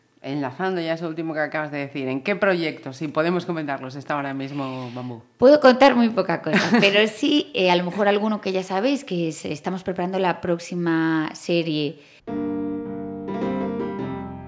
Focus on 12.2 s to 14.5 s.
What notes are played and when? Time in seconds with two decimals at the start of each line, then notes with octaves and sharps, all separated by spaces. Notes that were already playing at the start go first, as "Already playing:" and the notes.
12.27 G2 D3 A#3
12.84 G2 D3
13.28 G3
13.34 A#3
13.41 G2 D3 G3 C4
13.61 A#3
13.79 G3
13.98 F2 C3 G3